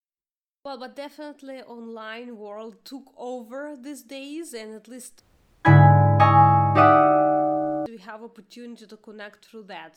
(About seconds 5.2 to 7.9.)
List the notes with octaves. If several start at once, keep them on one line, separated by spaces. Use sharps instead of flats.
G#2 D3 E4 G#5 B5 G#6
D#5 G#5 A#5 C#6 E6
D#4 G4 D5 E5 F#5 D#6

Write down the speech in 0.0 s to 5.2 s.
well, but definitely online world took over these days, and at least